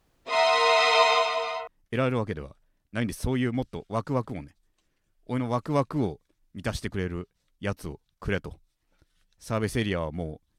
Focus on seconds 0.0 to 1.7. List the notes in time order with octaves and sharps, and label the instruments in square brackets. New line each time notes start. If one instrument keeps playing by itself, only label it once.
[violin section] A#4 E5 F#5 C6 D#6